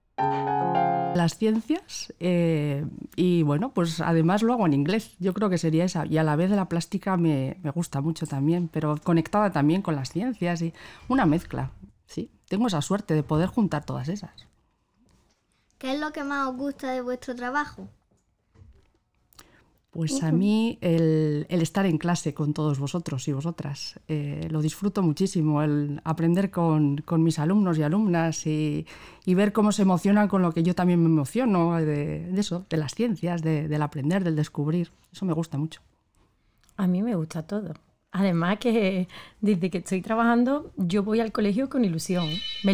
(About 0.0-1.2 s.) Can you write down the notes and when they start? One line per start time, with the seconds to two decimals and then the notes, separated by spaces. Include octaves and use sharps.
0.18 C#3 G5 A5
0.47 F#5 G#5
0.61 F3
0.75 F5 G5